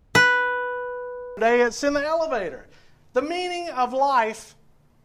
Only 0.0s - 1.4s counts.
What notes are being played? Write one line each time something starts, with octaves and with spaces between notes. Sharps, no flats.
B4